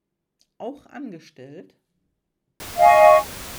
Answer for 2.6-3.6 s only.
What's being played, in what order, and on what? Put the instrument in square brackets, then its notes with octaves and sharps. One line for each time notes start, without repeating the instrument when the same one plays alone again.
[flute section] F5
D#5
G#5
C#6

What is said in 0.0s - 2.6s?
auch angestellt,